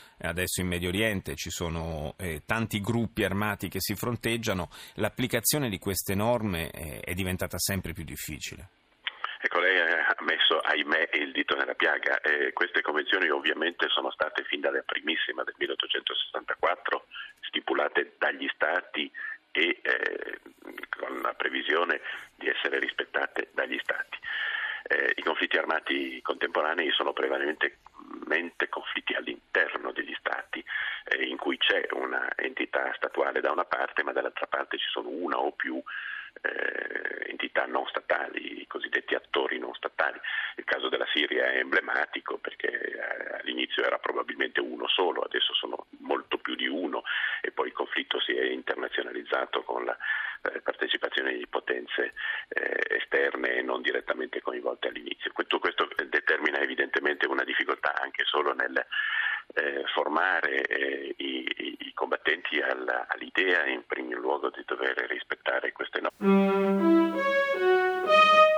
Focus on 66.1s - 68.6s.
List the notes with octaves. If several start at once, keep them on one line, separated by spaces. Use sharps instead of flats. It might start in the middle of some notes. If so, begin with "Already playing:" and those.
G3
E4
C#5
F#4
D#5